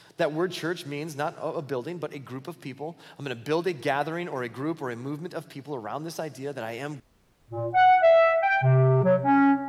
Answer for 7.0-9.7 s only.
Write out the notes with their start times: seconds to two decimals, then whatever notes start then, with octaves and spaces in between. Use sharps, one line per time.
7.51 A#2
7.74 F#5
8.02 E5
8.43 G5
8.63 C3
9.04 F#3
9.23 C#4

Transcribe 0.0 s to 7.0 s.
That word church means not a building, but a group of people. I'm going to build a gathering or a group or a movement of people around this idea that I am